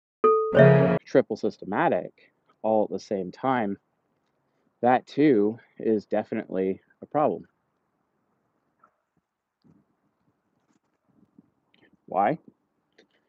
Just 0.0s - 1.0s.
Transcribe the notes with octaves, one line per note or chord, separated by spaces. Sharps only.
A4
C#3 F3 A#3 C5 C#5 E5